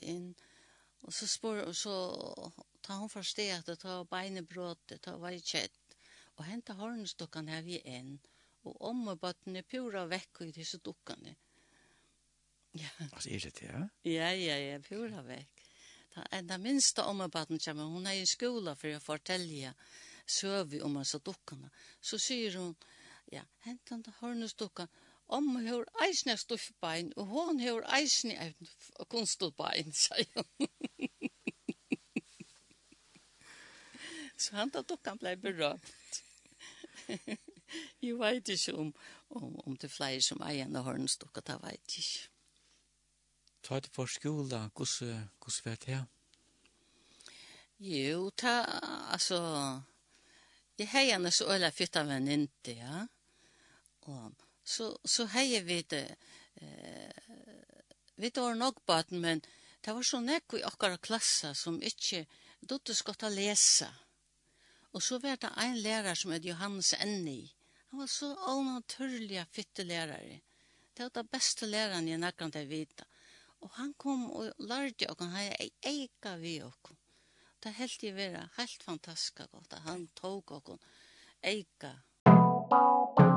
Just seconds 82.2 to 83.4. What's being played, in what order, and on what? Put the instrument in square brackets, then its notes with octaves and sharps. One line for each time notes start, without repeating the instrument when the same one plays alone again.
[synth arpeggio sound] C3 F3 G#3 [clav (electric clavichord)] A3 B3
[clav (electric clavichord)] B3 C#4
[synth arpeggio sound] C#3 F3 [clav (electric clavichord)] C4 D4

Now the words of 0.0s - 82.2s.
inn, og så spør, og så ta hun for sted, ta beinebrådet, ta var kjett. Og henta hornestukken her vi inn, og om og bøttene pura vekk i disse dukkene. Og Ja. Altså, er det det, ja? Ja, ja, ja, pura vekk. Da, da minste om baden kommer, hun er i skola for å fortelle søvi om hans dukkene. Så sier hun, ja, hentan da hørnes dukkan, om hun har eisne stoffbein, og hun har eisne kunstbein, sier hun. Så han da dukkan blei berømt. Jeg vet ikke om, om, om det er flere som eier en hørnes det vet jeg ikke ta det for skola, gosse, gosse vet jeg? Jo, ta, altså, jeg har gjerne så øyla fytta venninti, ja. Og så, så har vi det, eh, vi det var nok baden, men det var så nekk i okkara klassa som ikke, dotter skal ta lesa. Og så var det en lærer som er Johannes Enni. Han var så onaturlig fytte lærere. Det var det beste læreren jeg nekkant jeg vita. Og han kom og lærte oss, han eika vi oss. Det helt jeg vera helt fantastisk godt, han tog oss eika